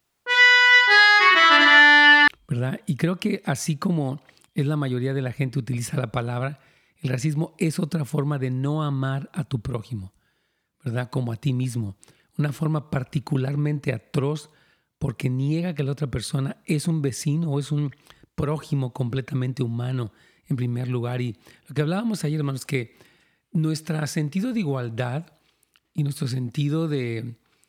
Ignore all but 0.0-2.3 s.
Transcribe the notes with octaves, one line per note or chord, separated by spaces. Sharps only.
B4
G#4
F#4
F#4
E4
D4
E4
D4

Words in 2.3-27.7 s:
¿verdad? Y creo que así como es la mayoría de la gente utiliza la palabra, el racismo es otra forma de no amar a tu prójimo, Como a ti mismo. Una forma particularmente atroz porque niega que la otra persona es un vecino o es un prójimo completamente humano en primer lugar. Y lo que hablábamos ayer, hermanos, que nuestro sentido de igualdad y nuestro sentido de,